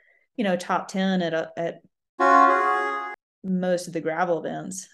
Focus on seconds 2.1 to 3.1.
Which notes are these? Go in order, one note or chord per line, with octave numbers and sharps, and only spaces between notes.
C#4 F4 F#4
G#4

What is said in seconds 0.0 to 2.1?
you know, top 10 at a, at